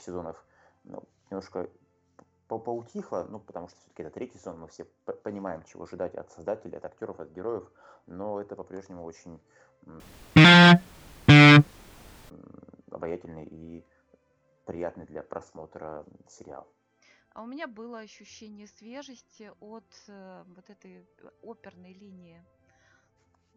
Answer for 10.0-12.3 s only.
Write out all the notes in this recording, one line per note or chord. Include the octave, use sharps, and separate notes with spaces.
D#3
F3
D3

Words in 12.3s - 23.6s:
обаятельный и приятный для просмотра сериал. А у меня было ощущение свежести от э, вот этой оперной линии